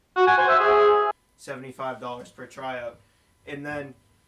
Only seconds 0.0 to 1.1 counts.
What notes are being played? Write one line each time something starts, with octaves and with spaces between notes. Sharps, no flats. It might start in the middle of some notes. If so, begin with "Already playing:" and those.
F#4
G#5
C5
E5
G#4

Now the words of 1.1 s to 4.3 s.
seventy five dollars per tryout, and then